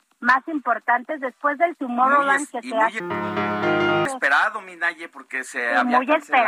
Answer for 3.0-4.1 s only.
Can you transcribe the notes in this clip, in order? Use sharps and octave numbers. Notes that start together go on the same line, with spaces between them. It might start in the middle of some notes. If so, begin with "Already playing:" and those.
Already playing: F3
G#2
G#2
D#3 F4
F4
D#3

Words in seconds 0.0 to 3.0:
más importantes después del Tomorrowland que y se muy hace.